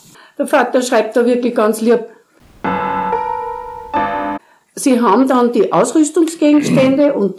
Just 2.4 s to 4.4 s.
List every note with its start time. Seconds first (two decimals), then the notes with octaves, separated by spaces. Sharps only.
2.64 G1 F#2 A4 B4
3.12 A#4
3.94 G#1 D4 B4 A5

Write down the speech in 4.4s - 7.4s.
sie haben dann die Ausrüstungsgegenstände und